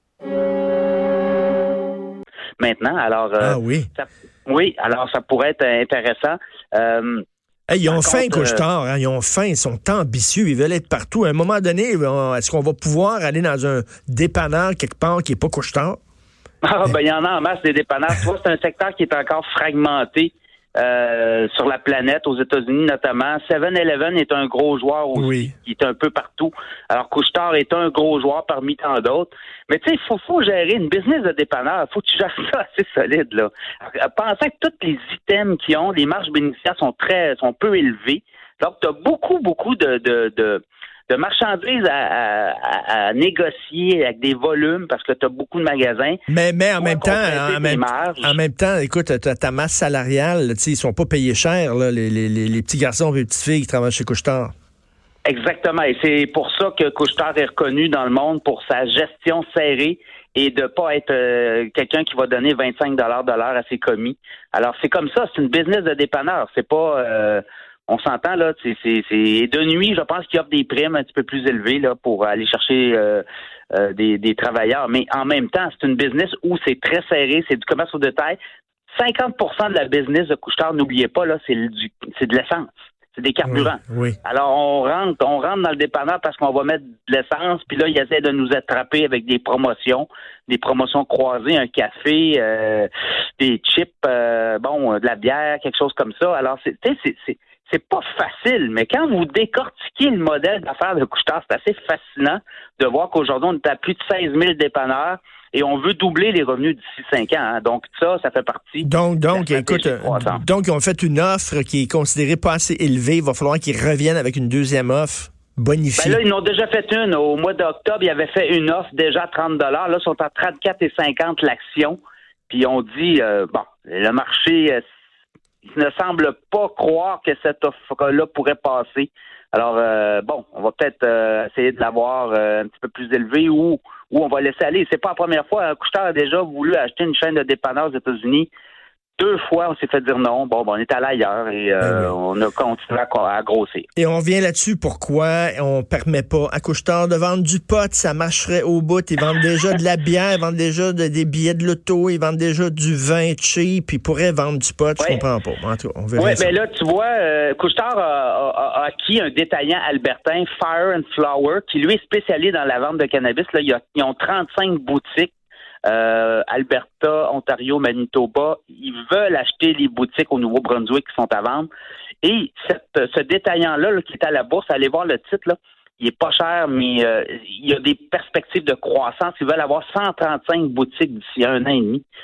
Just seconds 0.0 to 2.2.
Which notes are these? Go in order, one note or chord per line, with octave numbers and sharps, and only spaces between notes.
G3 C#4 G#4 C#5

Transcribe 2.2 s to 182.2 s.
maintenant. Alors euh, ah oui, oui, alors ça pourrait être intéressant. Euh, ils ont faim, Couchetard. Hein, ils ont faim. Ils sont ambitieux. Ils veulent être partout. À un moment donné, est-ce qu'on va pouvoir aller dans un dépanneur quelque part qui n'est pas Couchetard? Ah, ben, il y en a en masse des dépanneurs. c'est un secteur qui est encore fragmenté. Euh, sur la planète, aux États-Unis notamment. 7-Eleven est un gros joueur aussi, qui est un peu partout. Alors, Couchetard est un gros joueur parmi tant d'autres. Mais tu sais, il faut, faut gérer une business de dépanneur. faut que tu gères ça assez solide, là. Pensez que tous les items qui ont, les marges bénéficiaires sont très, sont peu élevées. Donc, tu as beaucoup, beaucoup de, de, de de marchandises à, négocier avec des volumes parce que tu as beaucoup de magasins. Mais, mais en même temps, en même, en même, temps, écoute, ta masse salariale, ils sont pas payés cher, là, les, les, les, petits garçons et les petites filles qui travaillent chez Couchetard. Exactement. Et c'est pour ça que Couchetard est reconnu dans le monde pour sa gestion serrée et de pas être euh, quelqu'un qui va donner 25 dollars de l'heure à ses commis. Alors c'est comme ça, c'est une business de dépanneur. C'est pas euh, on s'entend là, c'est de nuit, je pense qu'il y a des primes un petit peu plus élevées là pour aller chercher euh, euh, des, des, travailleurs, mais en même temps, c'est une business où c'est très serré, c'est du commerce au détail. 50% de la business de Couchetard, n'oubliez pas là, c'est du c'est de l'essence. C'est des carburants. Oui, Alors on rentre, on rentre dans le dépanneur parce qu'on va mettre de l'essence, puis là ils essaient de nous attraper avec des promotions, des promotions croisées, un café, euh, des chips, bon, de la bière, quelque chose comme ça. Alors c'est c'est facile, mais quand vous décortiquez le modèle d'affaires de Couchetard, c'est assez fascinant de voir qu'aujourd'hui, on est à plus de 16 000 dépanneurs et on veut doubler les revenus d'ici 5 ans. Hein. Donc, ça, ça fait partie. Donc, donc, écoute, donc, ils ont fait une offre qui est considérée pas assez élevée. Il va falloir qu'ils reviennent avec une deuxième offre. Bonifiée. Ben là, ils ont déjà fait une. Au mois d'octobre, ils avaient fait une offre déjà à 30 Là, ils sont à 34,50 l'action. Puis on dit, euh, bon, le marché, euh, ne semble pas croire que cette offre-là pourrait passer. Alors, euh, bon, on va peut-être euh, essayer de l'avoir euh, un petit peu plus élevé ou, ou on va laisser aller. C'est pas la première fois. Couchetard a déjà voulu acheter une chaîne de dépanneurs aux États-Unis deux fois, on s'est fait dire non. Bon, on est allé ailleurs et euh, ben on a continué à, grossir. Et on vient là-dessus. Pourquoi on permet pas à Couchetard de vendre du pot? Ça marcherait au bout. Ils vendent déjà de la bière, ils vendent déjà des billets de loto, ils vendent déjà du vin cheap, ils pourraient vendre du pot. Je comprends pas. Oui, mais là, tu vois, euh, Couchetard a, acquis un détaillant albertain, Fire and Flower, qui lui est spécialisé dans la vente de cannabis. Là, ils ont 35 boutiques euh, Alberta, Ontario, Manitoba, ils veulent acheter les boutiques au Nouveau-Brunswick qui sont à vendre. Et ce détaillant-là qui est à la bourse, allez voir le titre, là, il est pas cher, mais euh, il y a des perspectives de croissance. Ils veulent avoir 135 boutiques d'ici un an et demi.